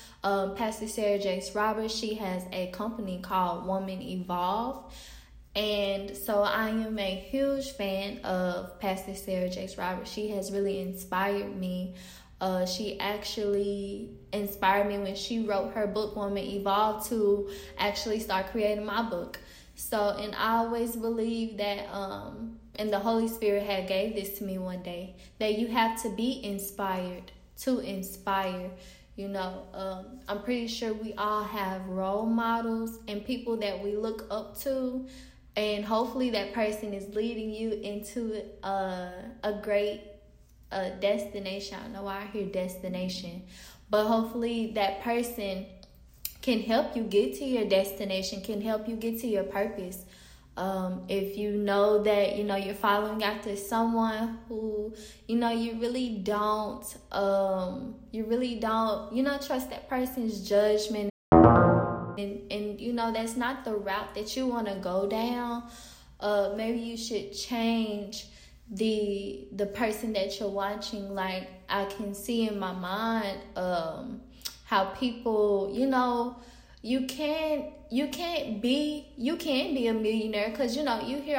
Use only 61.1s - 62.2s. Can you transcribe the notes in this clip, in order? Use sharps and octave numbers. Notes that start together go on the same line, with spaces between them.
E2
A#2
F3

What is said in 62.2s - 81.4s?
and and you know that's not the route that you want to go down uh, maybe you should change the the person that you're watching. Like i can see in my mind um how people you know you can't you can't be you can be a millionaire because you know you hear